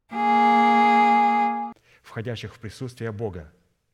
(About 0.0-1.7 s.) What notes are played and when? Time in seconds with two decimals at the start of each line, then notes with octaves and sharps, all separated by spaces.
0.13 A#3 G#4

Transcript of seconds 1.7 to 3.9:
входящих в присутствие Бога,